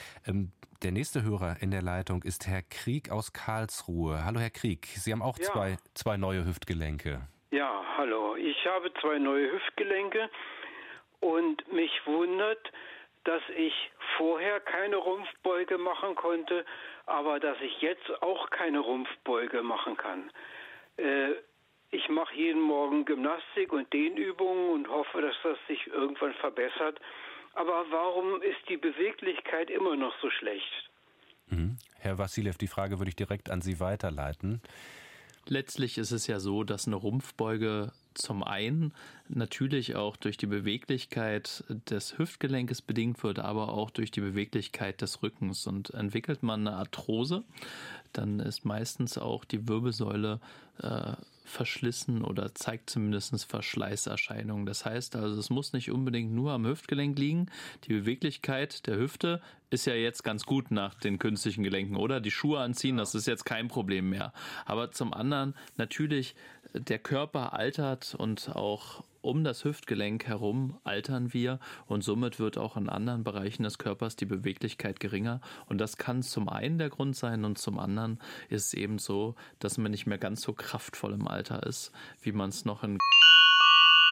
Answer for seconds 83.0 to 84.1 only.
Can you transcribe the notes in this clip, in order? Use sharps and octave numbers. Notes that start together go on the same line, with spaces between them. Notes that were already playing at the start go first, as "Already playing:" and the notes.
Already playing: C#6
F7
F#6 F#7
D6